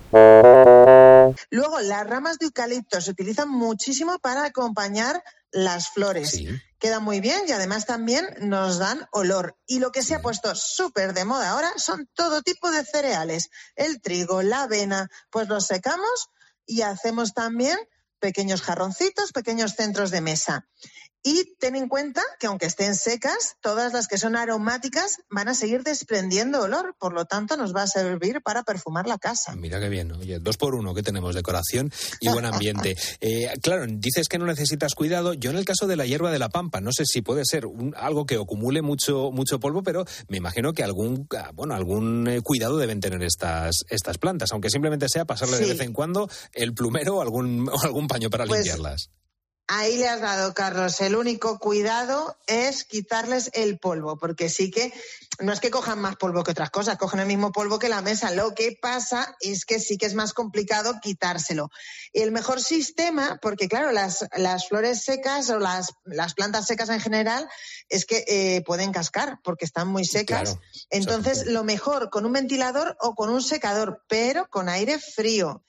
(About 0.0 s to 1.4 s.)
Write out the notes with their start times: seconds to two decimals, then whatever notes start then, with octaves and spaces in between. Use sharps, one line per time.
0.14 A2
0.43 B2
0.54 C3
0.65 B2
0.86 C3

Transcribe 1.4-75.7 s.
Luego, las ramas de eucalipto se utilizan muchísimo para acompañar las flores. Quedan muy bien y además también nos dan olor. Y lo que se ha puesto súper de moda ahora son todo tipo de cereales. El trigo, la avena, pues los secamos y hacemos también pequeños jarroncitos, pequeños centros de mesa. Y ten en cuenta que aunque estén secas, todas las que son aromáticas van a seguir desprendiendo olor, por lo tanto nos va a servir para perfumar la casa. Mira qué bien, oye, dos por uno que tenemos, decoración y buen ambiente. Eh, claro, dices que no necesitas cuidado. Yo en el caso de la hierba de la pampa, no sé si puede ser un- algo que acumule mucho, mucho polvo, pero me imagino que algún, ah, bueno, algún eh, cuidado deben tener estas, estas plantas, aunque simplemente sea pasarle de vez en cuando el plumero o algún, o algún paño para Pues, limpiarlas. Ahí le has dado, Carlos. El único cuidado es quitarles el polvo, porque sí que no es que cojan más polvo que otras cosas, cogen el mismo polvo que la mesa. Lo que pasa es que sí que es más complicado quitárselo. El mejor sistema, porque claro, las, las flores secas o las, las plantas secas en general, es que eh, pueden cascar porque están muy secas. Claro, Entonces, lo mejor con un ventilador o con un secador, pero con aire frío.